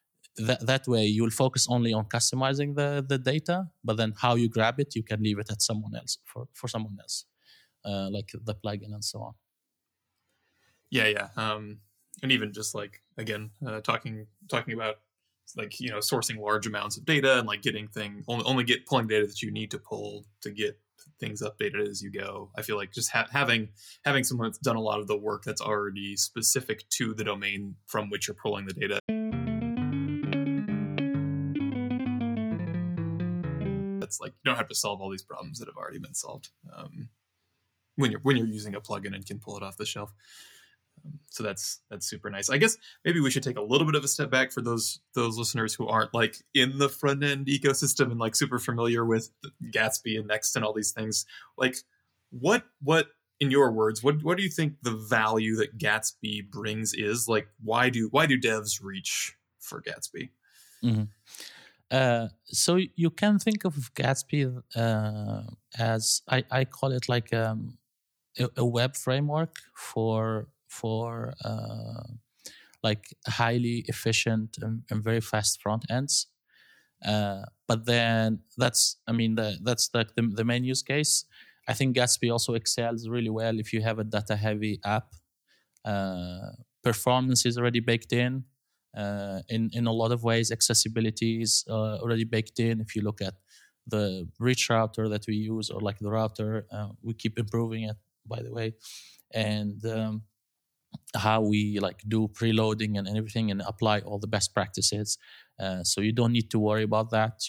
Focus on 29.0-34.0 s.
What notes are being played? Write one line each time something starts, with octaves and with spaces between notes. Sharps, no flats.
A3
E2 C3 A#3
A3
A#3
G2 D3 B3
C#4
D4
G2 D3 C#4
C#4
C#4
G#3
G2 D3 G#3
C#4
G2 D3
D4
G#2 C#4
C4
B3
B3
C4
G#2 B3
A#3
A3
G#2 E3
F3
E3
F3
G#2 E3
F3
E2 C#3 E3
G#3
G3